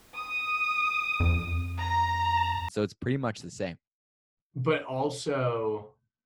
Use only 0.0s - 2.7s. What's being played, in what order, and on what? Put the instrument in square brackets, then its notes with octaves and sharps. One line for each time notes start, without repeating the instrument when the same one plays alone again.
[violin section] D#6
[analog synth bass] F2
[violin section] A#5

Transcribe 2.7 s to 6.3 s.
So it's pretty much the same. But also